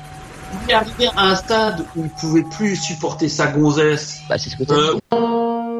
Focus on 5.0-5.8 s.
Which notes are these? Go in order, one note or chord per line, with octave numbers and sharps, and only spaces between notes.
A#3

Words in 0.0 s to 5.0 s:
Il est arrivé à un stade où il pouvait plus supporter sa gonzesse. Bah c'est ce que t'as Euh, dit.